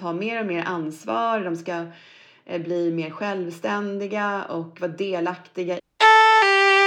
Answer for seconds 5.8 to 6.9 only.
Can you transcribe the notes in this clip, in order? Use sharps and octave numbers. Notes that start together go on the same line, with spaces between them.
A4
G4